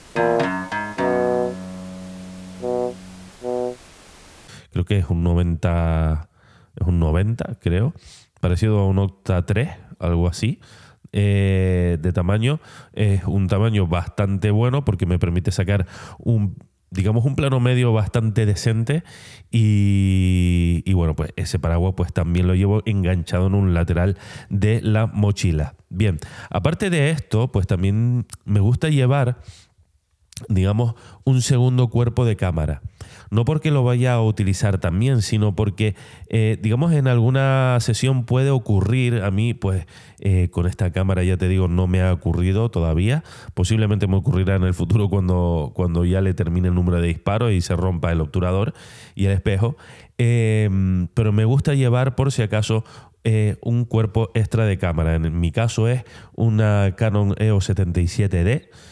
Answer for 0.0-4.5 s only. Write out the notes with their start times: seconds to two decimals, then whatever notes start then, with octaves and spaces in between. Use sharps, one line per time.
0.16 E2 A#2
0.39 E2
0.43 F#2
0.72 G#2
0.98 F#2 B2
2.62 B2
3.43 B2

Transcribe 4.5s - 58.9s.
creo que es un 90, es un 90 creo, parecido a un Octa 3 algo así. Eh, de tamaño es un tamaño bastante bueno porque me permite sacar un digamos un plano medio bastante decente y, y, bueno pues ese paraguas pues también lo llevo enganchado en un lateral de la mochila bien aparte de esto pues también me gusta llevar digamos un segundo cuerpo de cámara. No porque lo vaya a utilizar también, sino porque, eh, digamos, en alguna sesión puede ocurrir, a mí, pues, eh, con esta cámara, ya te digo, no me ha ocurrido todavía, posiblemente me ocurrirá en el futuro cuando, cuando ya le termine el número de disparos y se rompa el obturador y el espejo, eh, pero me gusta llevar, por si acaso, un cuerpo extra de cámara. En mi caso es una Canon EOS 77D